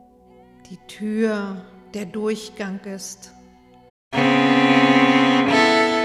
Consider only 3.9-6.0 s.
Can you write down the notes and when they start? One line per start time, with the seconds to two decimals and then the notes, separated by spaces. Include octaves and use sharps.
4.13 C#3 B3 C4
5.49 B3 E4 A4